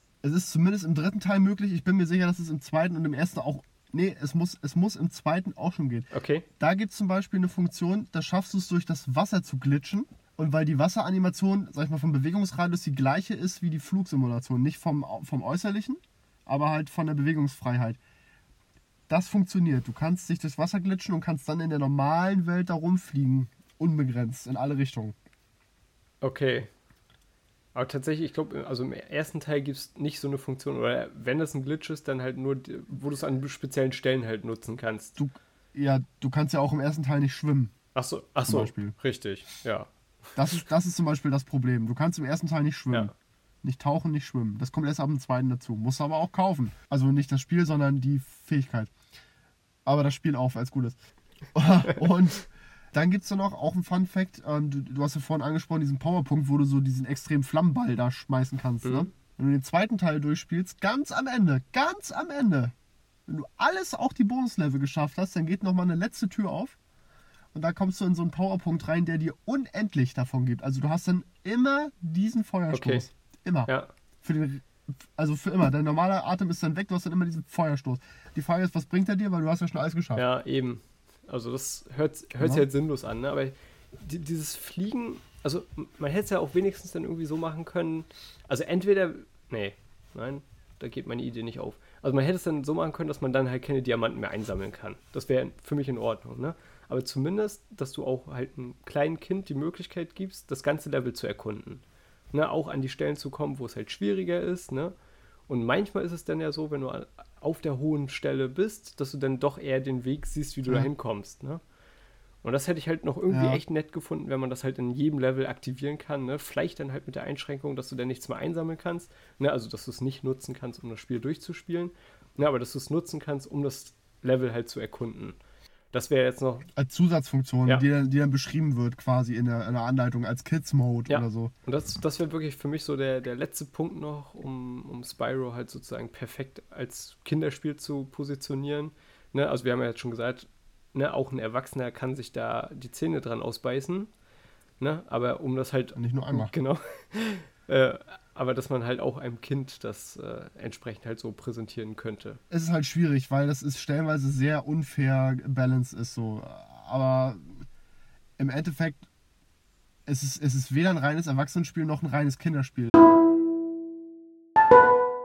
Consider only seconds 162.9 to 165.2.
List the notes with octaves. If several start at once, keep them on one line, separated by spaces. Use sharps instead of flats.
E4
A5
B4